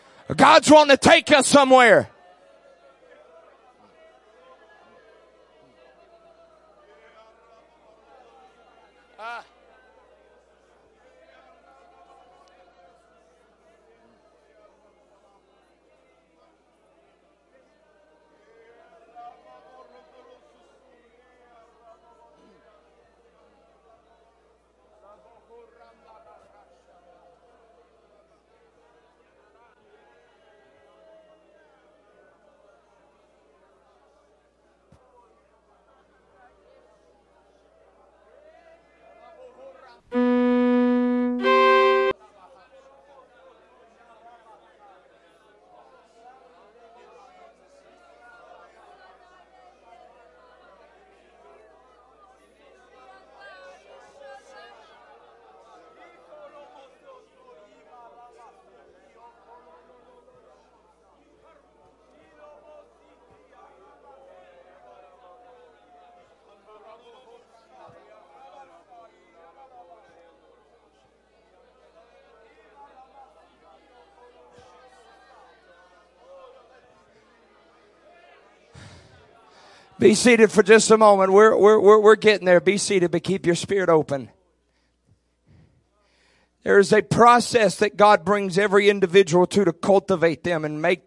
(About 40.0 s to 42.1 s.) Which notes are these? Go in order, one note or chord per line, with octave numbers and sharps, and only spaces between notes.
B3
G4 C5